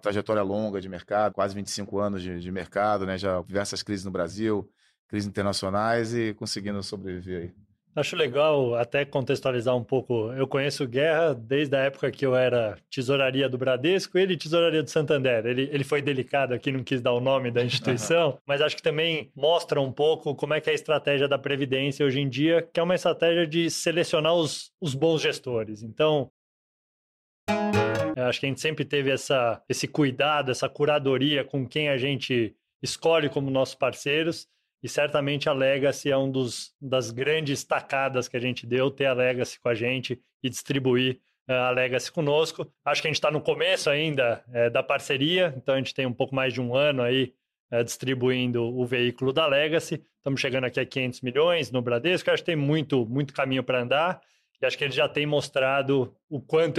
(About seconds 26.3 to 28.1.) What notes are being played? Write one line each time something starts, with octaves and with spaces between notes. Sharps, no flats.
G#3 E4 G#4
A2 A#3 G#4
D#3 C#5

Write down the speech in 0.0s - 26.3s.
trajetória longa de mercado, quase 25 anos de, de mercado, né? Já diversas crises no Brasil, crises internacionais e conseguindo sobreviver aí. Acho legal até contextualizar um pouco. Eu conheço o Guerra desde a época que eu era tesouraria do Bradesco, ele tesouraria do Santander. Ele, ele foi delicado aqui, não quis dar o nome da instituição, mas acho que também mostra um pouco como é que é a estratégia da Previdência hoje em dia, que é uma estratégia de selecionar os, os bons gestores. Então,